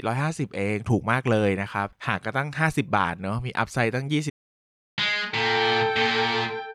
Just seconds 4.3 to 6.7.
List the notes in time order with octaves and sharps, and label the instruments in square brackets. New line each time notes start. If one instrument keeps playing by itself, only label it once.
[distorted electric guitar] G#3
[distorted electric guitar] A#2 [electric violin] A4 G5
[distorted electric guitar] A#2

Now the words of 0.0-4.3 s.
150 เองถูกมากเลยนะครับหากก็ตั้ง 50 บาทเนาะมีอัพไซด์ตั้ง